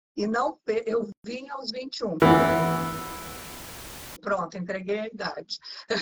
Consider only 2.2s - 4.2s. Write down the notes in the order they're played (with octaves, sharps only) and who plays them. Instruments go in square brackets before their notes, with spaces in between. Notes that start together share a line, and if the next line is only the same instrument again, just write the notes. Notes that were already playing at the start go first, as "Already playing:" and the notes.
[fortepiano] E3 B3